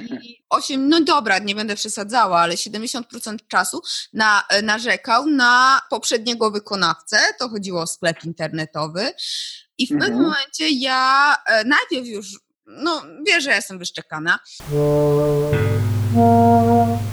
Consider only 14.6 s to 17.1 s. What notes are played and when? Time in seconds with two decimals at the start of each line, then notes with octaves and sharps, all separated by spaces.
14.66 D3
15.52 G#2 B2
16.12 A#3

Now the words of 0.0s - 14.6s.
i 8, no dobra, nie będę przesadzała, ale 70% czasu na, narzekał na poprzedniego wykonawcę, to chodziło o sklep internetowy i w mhm. pewnym momencie ja e, najpierw już no wie, że ja jestem wyszczekana